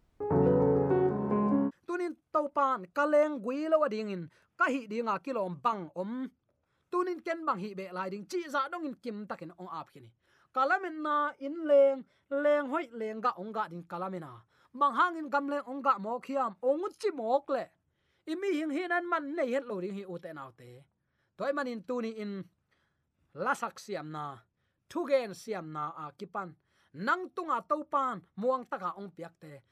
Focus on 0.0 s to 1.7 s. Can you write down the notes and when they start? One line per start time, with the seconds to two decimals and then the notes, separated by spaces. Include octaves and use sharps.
0.20 G#4
0.30 E2 C#3 F#3 A4
0.46 B4
0.60 A4
0.76 G#4
0.90 F#4
1.10 G#3
1.31 G#3
1.51 C#4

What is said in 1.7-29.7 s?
Tunin to pan kaleng gui lo dingin, ka hi dinga kilom bang om. Tunin ken bang hi be lai ding. Chi za dong in kim takin ong ap kini kalamen na in leng leng hoi, leng ga ong ga din kalamena mang hang in gam leng ong ga mo khiam ong chi mok le. Imi hing hin an man nei het lo ring hi u te nau te. Toy manin tuni in lasak siam na, thugen siam na a kipan. Nang tunga topan muang taka ong piak te.